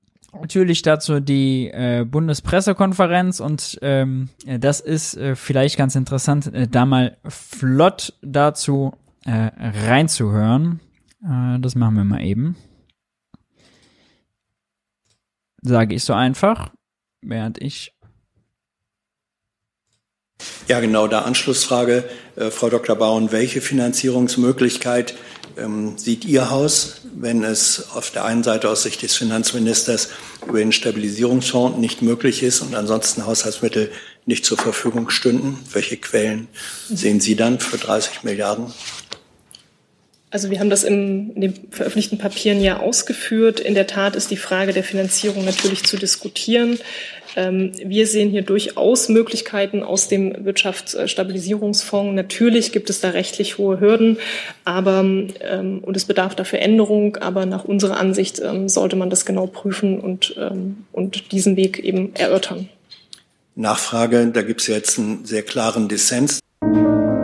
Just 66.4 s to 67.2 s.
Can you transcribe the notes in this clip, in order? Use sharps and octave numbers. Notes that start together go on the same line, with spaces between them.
A#1 A2 A3 D#4
D#4
D4
C4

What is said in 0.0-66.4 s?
natürlich dazu die äh, Bundespressekonferenz und ähm, das ist äh, vielleicht ganz interessant, äh, da mal flott dazu äh, reinzuhören. Äh, das machen wir mal eben. Sage ich so einfach, während ich ja, genau, da Anschlussfrage, äh, Frau Dr. Bauen, welche Finanzierungsmöglichkeit ähm, sieht Ihr Haus, wenn es auf der einen Seite aus Sicht des Finanzministers über den Stabilisierungsfonds nicht möglich ist und ansonsten Haushaltsmittel nicht zur Verfügung stünden? Welche Quellen sehen Sie dann für 30 Milliarden? Also wir haben das in, den veröffentlichten Papieren ja ausgeführt. In der Tat ist die Frage der Finanzierung natürlich zu diskutieren. Ähm, wir sehen hier durchaus Möglichkeiten aus dem Wirtschaftsstabilisierungsfonds. Natürlich gibt es da rechtlich hohe Hürden, aber ähm, und es bedarf dafür Änderung. Aber nach unserer Ansicht ähm, sollte man das genau prüfen und, und diesen Weg eben erörtern. Nachfrage, da gibt es jetzt einen sehr klaren Dissens.